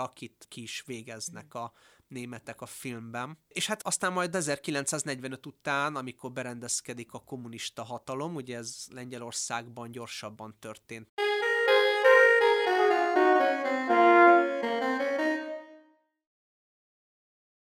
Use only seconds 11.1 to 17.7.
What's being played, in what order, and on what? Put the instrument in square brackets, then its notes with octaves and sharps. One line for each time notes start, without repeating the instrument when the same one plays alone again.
[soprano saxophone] G#4
A#4
[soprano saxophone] G#4 [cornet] C5
[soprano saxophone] A#4 [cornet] C5
[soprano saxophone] G#4 [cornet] A#4
[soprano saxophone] F#4
[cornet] G#4
[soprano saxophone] F4
[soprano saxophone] D#4 [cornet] F#4
[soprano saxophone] D#4
C#4
C4
[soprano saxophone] A#3 [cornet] F4
[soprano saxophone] C#4
A#3
C4
C#4
D#4